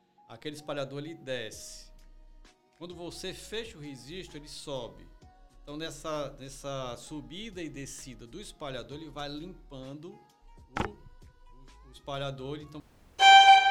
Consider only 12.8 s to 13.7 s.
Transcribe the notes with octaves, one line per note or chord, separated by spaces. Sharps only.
G5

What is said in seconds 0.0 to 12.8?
aquele espalhador ele desce. Quando você fecha o registro, ele sobe. Então nessa, nessa subida e descida do espalhador, ele vai limpando o, o, espalhador, então